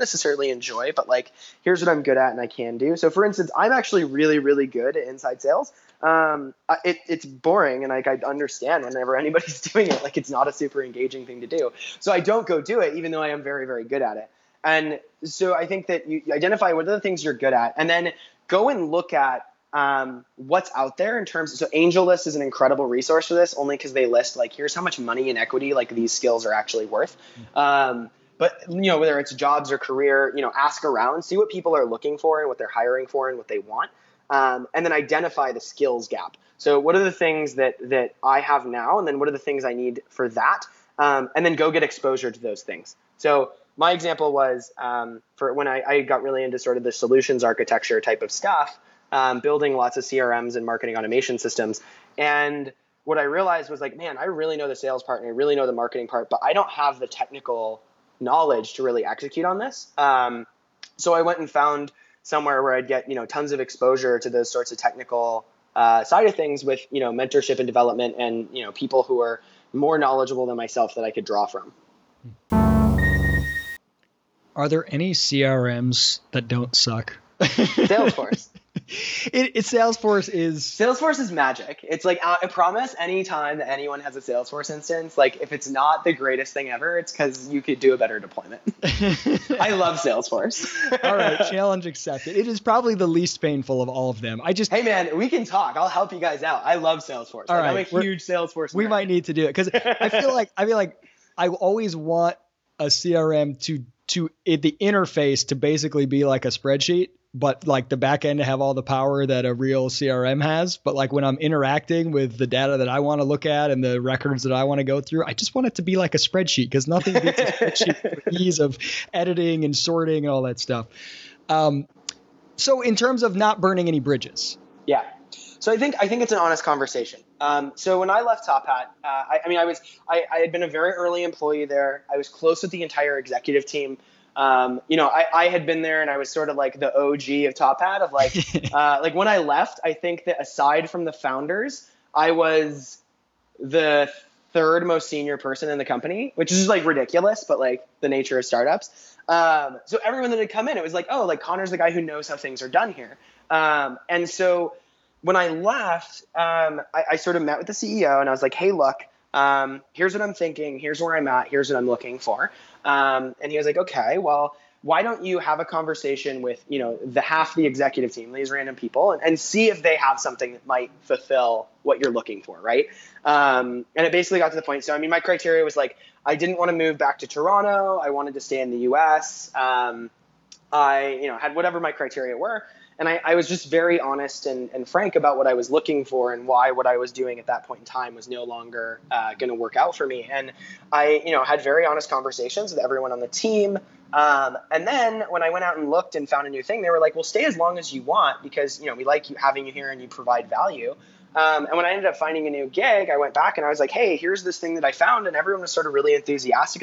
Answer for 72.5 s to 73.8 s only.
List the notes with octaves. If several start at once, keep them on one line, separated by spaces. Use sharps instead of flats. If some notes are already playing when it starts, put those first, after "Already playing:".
C#2 F#2 A3
A#6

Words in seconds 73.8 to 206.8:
Are there any CRMs that don't suck? Salesforce. it, it, Salesforce is Salesforce is magic. It's like uh, I promise anytime that anyone has a Salesforce instance, like if it's not the greatest thing ever, it's because you could do a better deployment. I love Salesforce. all right, challenge accepted. It is probably the least painful of all of them. I just hey man, we can talk. I'll help you guys out. I love Salesforce. All like, right, I'm a huge Salesforce. We might need to do it because I feel like I feel like I always want a CRM to to it, the interface to basically be like a spreadsheet but like the back end to have all the power that a real CRM has. But like when I'm interacting with the data that I want to look at and the records that I want to go through, I just want it to be like a spreadsheet because nothing beats a spreadsheet for ease of editing and sorting and all that stuff. Um, so in terms of not burning any bridges, Yeah. So I think I think it's an honest conversation. Um, so when I left Top Hat, uh, I, I, mean, I was I, I, had been a very early employee there. I was close with the entire executive team. Um, you know, I, I, had been there and I was sort of like the OG of Top Hat. Of like, uh, like when I left, I think that aside from the founders, I was the third most senior person in the company, which is like ridiculous, but like the nature of startups. Um, so everyone that had come in, it was like, oh, like Connor's the guy who knows how things are done here. Um, and so when I left, um, I, I, sort of met with the CEO and I was like, hey, look, um, here's what I'm thinking. Here's where I'm at. Here's what I'm looking for. Um, and he was like, okay, well, why don't you have a conversation with you know the half the executive team these random people and, and see if they have something that might fulfill what you're looking for right um, and it basically got to the point so i mean my criteria was like i didn't want to move back to toronto i wanted to stay in the us um, i you know had whatever my criteria were and I, I, was just very honest and, and, frank about what I was looking for and why what I was doing at that point in time was no longer uh, going to work out for me. And I, you know, had very honest conversations with everyone on the team. Um, and then when I went out and looked and found a new thing, they were like, "Well, stay as long as you want because you know we like you having you here and you provide value." Um, and when I ended up finding a new gig, I went back and I was like, "Hey, here's this thing that I found," and everyone was sort of really enthusiastic